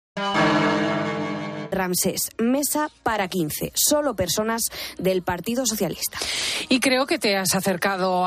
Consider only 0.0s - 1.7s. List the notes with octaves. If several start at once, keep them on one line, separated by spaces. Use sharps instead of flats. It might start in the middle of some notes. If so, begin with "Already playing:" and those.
G3
G2 D3 E3